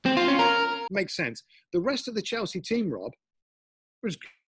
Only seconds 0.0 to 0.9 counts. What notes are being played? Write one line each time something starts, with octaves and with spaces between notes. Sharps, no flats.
C4
F4
C#4
A#4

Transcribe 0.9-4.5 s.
Makes sense. The rest of the Chelsea team, Rob, was.